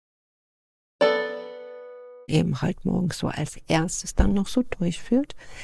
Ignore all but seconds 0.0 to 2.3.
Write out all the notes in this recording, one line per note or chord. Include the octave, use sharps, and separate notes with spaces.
B3 A4 D5